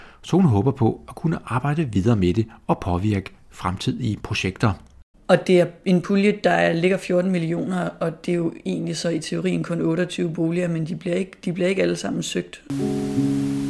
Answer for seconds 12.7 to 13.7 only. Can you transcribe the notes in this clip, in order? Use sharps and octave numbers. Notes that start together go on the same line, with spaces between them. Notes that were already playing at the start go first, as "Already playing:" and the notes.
Already playing: C#3
G#3 F#4
C#3